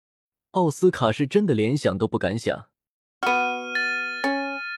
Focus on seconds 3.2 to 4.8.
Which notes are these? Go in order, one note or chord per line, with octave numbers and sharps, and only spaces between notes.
B3 F#4 F6 D#7
A6
C#4 A6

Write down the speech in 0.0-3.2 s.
奥斯卡是真的连想都不敢想。